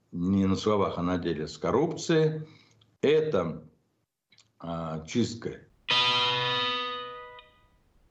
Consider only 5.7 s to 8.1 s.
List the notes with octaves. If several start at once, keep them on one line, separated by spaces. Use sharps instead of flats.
B4 D#5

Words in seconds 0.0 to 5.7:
не на словах, а на деле с коррупцией, это э, чистка